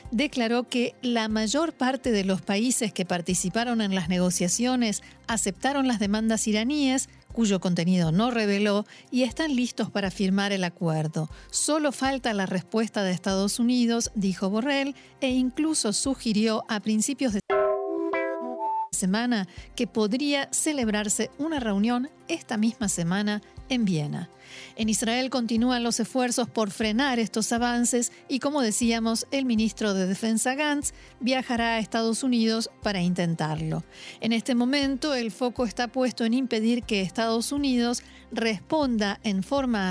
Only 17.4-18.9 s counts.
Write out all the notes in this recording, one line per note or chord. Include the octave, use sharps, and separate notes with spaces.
G4 C5 D#5 E5 F#5
E4
E4 C5
B3
A5